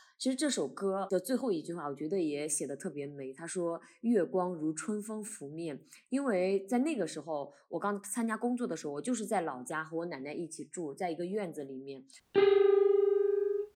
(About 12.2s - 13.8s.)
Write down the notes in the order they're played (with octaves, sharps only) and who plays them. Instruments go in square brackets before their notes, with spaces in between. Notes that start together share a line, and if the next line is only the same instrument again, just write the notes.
[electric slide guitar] G4 G#4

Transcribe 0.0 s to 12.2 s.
其实这首歌的最后一句话，我觉得也写的特别美。他说：“月光如春风拂面。”因为在那个时候，我刚参加工作的时候，我就是在老家和我奶奶一起住在一个院子里面。